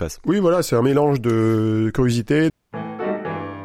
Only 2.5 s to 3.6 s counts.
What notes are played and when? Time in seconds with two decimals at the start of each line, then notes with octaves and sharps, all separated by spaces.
2.73 A2 E3
2.99 G3 D#4 F#4 A4
3.25 G2 E3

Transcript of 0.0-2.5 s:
passe. Oui, voilà, c'est un mélange de curiosité,